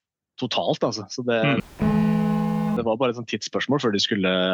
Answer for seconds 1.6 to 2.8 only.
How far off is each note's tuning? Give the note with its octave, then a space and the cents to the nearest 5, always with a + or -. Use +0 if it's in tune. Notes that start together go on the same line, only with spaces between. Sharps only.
E3 +0 G#3 +45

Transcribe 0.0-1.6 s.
totalt. altså. Så det, Mm.